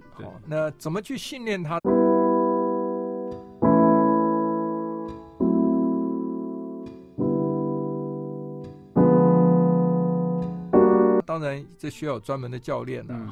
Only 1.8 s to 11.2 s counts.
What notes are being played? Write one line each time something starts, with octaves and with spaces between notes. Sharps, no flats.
G3 B3 E4
E3 A3 C#4 E4
F#3 A3 C4 E4
D3 G3 B3 E4
D3 F3 G#3 B3
G3 A#3 D4 F#4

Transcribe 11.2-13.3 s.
当然这需要专门的教练呢。